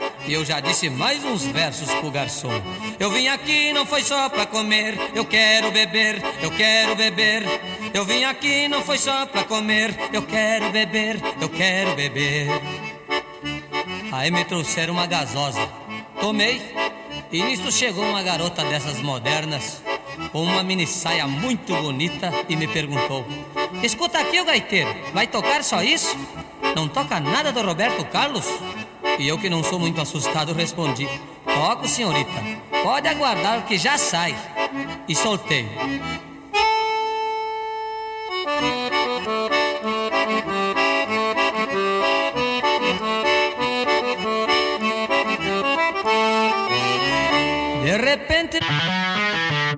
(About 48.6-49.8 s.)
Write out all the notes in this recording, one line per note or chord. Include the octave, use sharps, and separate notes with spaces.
E3
D3
E3
F#3
G#3
E3
D3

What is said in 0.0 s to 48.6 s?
e eu já disse mais uns versos pro garçom. Eu vim aqui não foi só pra comer, eu quero beber, eu quero beber. Eu vim aqui não foi só pra comer, eu quero beber, eu quero beber. Aí me trouxeram uma gasosa, tomei e nisso chegou uma garota dessas modernas com uma mini saia muito bonita e me perguntou: Escuta aqui, o gaiteiro, vai tocar só isso? Não toca nada do Roberto Carlos? E eu, que não sou muito assustado, respondi: Toco, senhorita, pode aguardar que já sai. E soltei. De repente